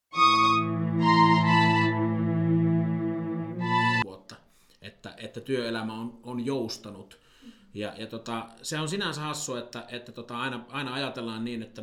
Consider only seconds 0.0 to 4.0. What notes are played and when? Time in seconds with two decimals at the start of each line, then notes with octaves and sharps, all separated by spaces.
0.15 A2 E3 C#6 D#6
1.02 A#5 C6
1.45 A5 B5
3.64 A#2 F3 A5 B5